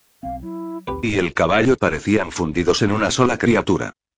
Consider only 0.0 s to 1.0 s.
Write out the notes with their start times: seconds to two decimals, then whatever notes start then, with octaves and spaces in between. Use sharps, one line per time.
0.23 B1 C4 F5
0.43 F#3 E4
0.87 A#1 D#2 C4 G4 B4